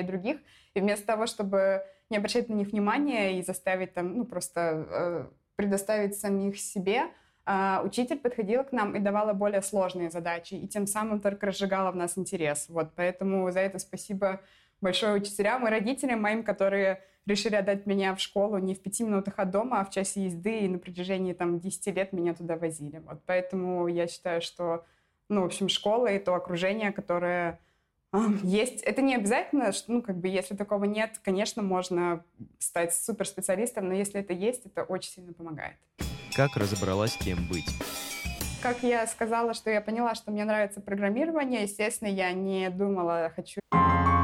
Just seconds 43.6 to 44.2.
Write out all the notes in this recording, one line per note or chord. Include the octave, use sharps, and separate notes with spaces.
F2 C#3 C6
C6
C#6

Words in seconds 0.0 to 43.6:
других, и вместо того, чтобы не обращать на них внимания и заставить там, ну, просто э, предоставить самих себе, Uh, учитель подходила к нам и давала более сложные задачи, и тем самым только разжигала в нас интерес. Вот, поэтому за это спасибо большое учителям и родителям моим, которые решили отдать меня в школу не в пяти минутах от дома, а в часе езды, и на протяжении там 10 лет меня туда возили. Вот поэтому я считаю, что, ну, в общем, школа и то окружение, которое есть. Это не обязательно, что, ну, как бы, если такого нет, конечно, можно стать суперспециалистом, но если это есть, это очень сильно помогает. Как разобралась, кем быть? Как я сказала, что я поняла, что мне нравится программирование, естественно, я не думала, хочу